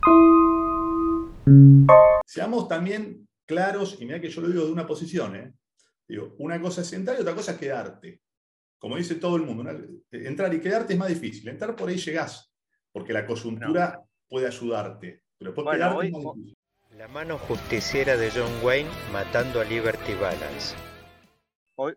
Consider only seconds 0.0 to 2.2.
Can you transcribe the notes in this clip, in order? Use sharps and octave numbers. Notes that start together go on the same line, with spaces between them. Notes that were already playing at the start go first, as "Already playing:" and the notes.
E4 C6 D#6
C#3
C5 D#5 A5 C6 C#6